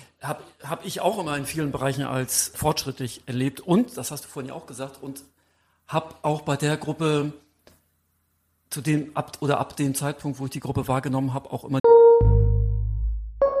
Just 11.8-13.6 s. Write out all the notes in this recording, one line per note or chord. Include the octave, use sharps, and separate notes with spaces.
A#4
G#1
C#5